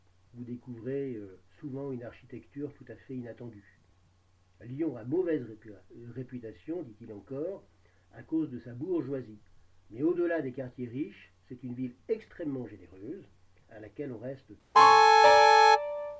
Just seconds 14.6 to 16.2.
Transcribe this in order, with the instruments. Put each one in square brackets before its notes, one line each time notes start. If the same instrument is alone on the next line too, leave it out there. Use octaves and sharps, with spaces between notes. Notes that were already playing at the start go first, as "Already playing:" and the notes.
[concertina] A4 G#5 [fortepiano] C6 C#6
[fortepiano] D5 A5 A#5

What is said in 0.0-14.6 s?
vous découvrez euh, souvent une architecture tout à fait inattendue. Lyon a mauvaise réputation, dit-il encore, à cause de sa bourgeoisie. Mais au-delà des quartiers riches, c'est une ville extrêmement généreuse, à laquelle on reste